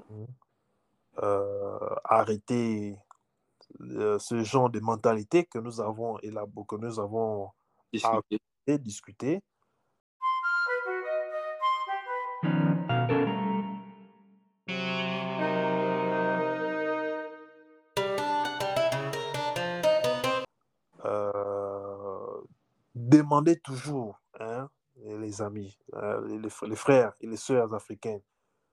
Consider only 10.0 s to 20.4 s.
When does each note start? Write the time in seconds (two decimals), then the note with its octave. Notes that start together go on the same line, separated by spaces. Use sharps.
10.22 C6
10.43 F6
10.67 B4
10.84 F#4
11.03 D#5
11.30 D#5
11.61 C6
11.87 G4
12.06 B4
12.43 D#3 F3 B3 C#4 D#4 D5
12.89 B2 F5
13.09 B2 D#3 C#4 A4 A#4
13.27 G3 A3 A#5
14.69 C3 F#3
15.40 D#4 A#4
17.97 G3
18.18 D4
18.45 F#5
18.60 G3
18.76 E4
18.92 C#3
19.13 A#4
19.34 D4
19.56 F3
19.83 D#4
20.04 B3
20.24 C4